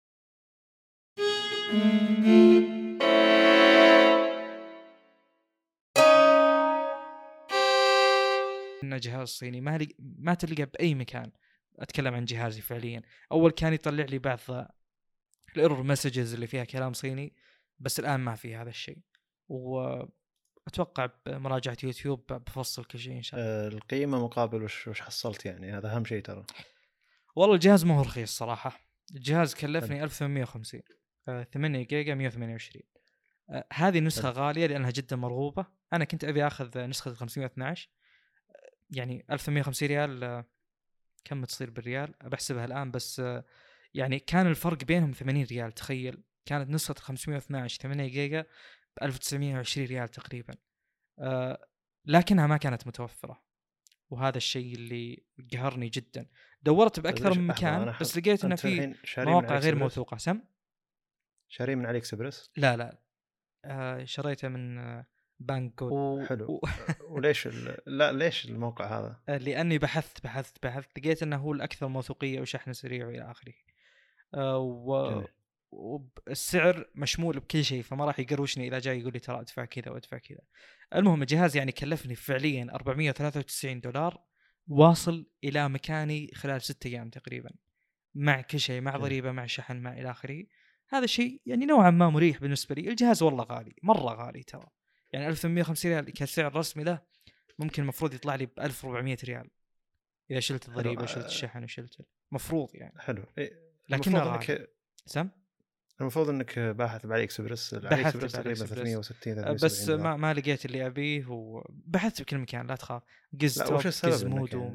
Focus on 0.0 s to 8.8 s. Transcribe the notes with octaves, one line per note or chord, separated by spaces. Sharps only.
G#4
G#3 A3
A3 F4
F#3 A3 C4 C#4 E4
C#4 D#4
G4 C5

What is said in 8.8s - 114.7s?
انه جهاز صيني ما ما تلقى بأي مكان أتكلم عن جهازي فعليا. أول كان يطلع لي بعض ال error messages اللي فيها كلام صيني بس الآن ما في هذا الشيء. و أتوقع بمراجعة يوتيوب بفصل كل شيء إن شاء الله. آه، القيمة مقابل وش وش حصلت يعني؟ هذا أهم شيء ترى. والله الجهاز ما هو رخيص صراحة. الجهاز كلفني 1850 آه، 8 جيجا 128 آه، هذه نسخة غالية لأنها جدا مرغوبة. أنا كنت أبي آخذ نسخة 512 آه، يعني 1850 ريال آه، كم تصير بالريال؟ بحسبها الآن بس آه، يعني كان الفرق بينهم 80 ريال تخيل. كانت نسخة 512 8 جيجا ب 1920 ريال تقريبا. آه، لكنها ما كانت متوفرة. وهذا الشيء اللي قهرني جدا. دورت بأكثر ليش- من مكان أنا بس لقيت أنت في مواقع غير؟ موثوقة. سم؟ شاري من AliExpress لا لا. آه شريته من آه بان جود و... حلو. و... وليش ال... لا ليش الموقع هذا؟ آه، لأني بحثت بحثت بحثت لقيت إنه هو الأكثر موثوقية وشحن سريع وإلى آخره آه و... جميل. والسعر مشمول بكل شيء فما راح يقروشني اذا جاي يقول لي ترى أدفع كذا وأدفع كذا المهم الجهاز يعني كلفني فعليا 493 دولار واصل إلى مكاني خلال ستة أيام تقريبا مع كل شيء مع. ضريبة مع شحن مع إلى آخره هذا الشيء يعني نوعا ما مريح بالنسبة لي. الجهاز والله غالي مرة غالي ترى. يعني 1850 ريال كسعر رسمي له ممكن المفروض يطلع لي ب 1400 ريال. إذا شلت الضريبة. وشلت الشحن وشلت المفروض يعني. حلو. إيه، غالي. انك سم المفروض إنك باحث بعلي اكسبرس علي بحثت اكسبرس تقريبا إكسبرس. 360 أه، 370 بس. ما ما لقيت اللي أبيه وبحثت بكل مكان لا تخاف. قز لا، توب وش السبب قز إنك مودو يعني-